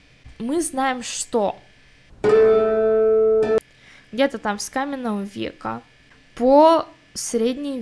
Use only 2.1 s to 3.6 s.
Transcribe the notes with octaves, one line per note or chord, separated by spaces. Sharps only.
G#3
A3
A3